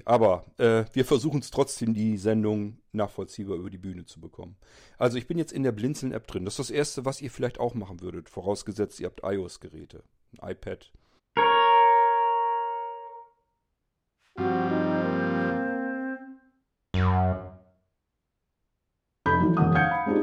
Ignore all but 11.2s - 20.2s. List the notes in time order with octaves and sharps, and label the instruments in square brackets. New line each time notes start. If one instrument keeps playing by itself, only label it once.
[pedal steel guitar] A#4 C#5
[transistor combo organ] G2 F3 [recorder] C4 [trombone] F#4
[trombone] D#4
A#3
[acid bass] F#2
[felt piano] F1 A4 B5 G6
E3 F#3
E1 F#2 F#5 D#6
F5 F#5 G6 G#6 C#7
B5
G#3 C4 D4 D#4 F4 G4